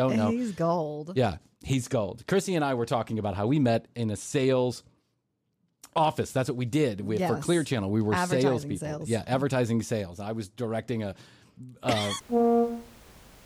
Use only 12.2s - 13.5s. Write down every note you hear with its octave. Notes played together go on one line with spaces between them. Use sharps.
A#3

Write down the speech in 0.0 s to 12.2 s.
don't know, He's gold. yeah, he's gold. Krissy and I were talking about how we met in a sales office. That's what we did with, for Clear Channel. We were salespeople. sales. Yeah, advertising sales. I was directing a uh,